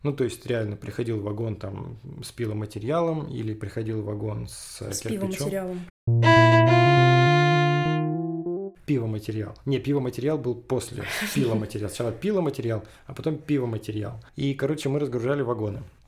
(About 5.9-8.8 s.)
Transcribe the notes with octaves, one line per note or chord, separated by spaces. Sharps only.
A#2
E4
A#2
B2 F4
C#3
C3
D3
D#3
D3
D#3
E3
F3
G3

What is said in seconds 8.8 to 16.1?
Пивоматериал. Не, пивоматериал был после пиломатериал. Сначала пиломатериал, а потом пивоматериал. И, короче, мы разгружали вагоны.